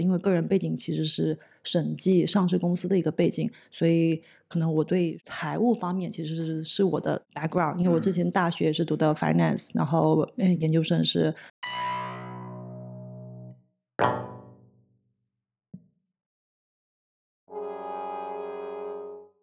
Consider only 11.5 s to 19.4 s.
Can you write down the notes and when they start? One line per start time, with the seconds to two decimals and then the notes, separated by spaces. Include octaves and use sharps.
11.64 B1 B5
13.99 A#1 G2 B2
17.51 F#2 G3 G#4